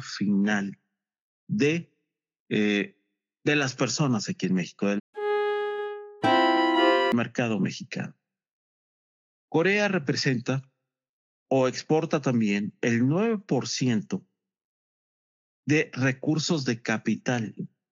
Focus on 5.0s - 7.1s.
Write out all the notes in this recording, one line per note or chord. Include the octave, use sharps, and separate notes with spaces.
G#4
C4 E4 F4 G5 B5
F4 G4 C5 B5